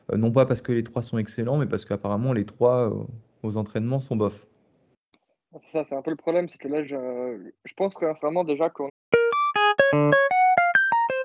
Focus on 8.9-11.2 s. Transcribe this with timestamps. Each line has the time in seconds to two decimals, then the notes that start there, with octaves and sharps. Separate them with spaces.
9.14 A#4
9.32 D6
9.56 G#4
9.79 C#5
9.93 D3
10.12 C#5
10.31 F#5
10.58 F5
10.75 G6
10.92 A#5
11.10 C5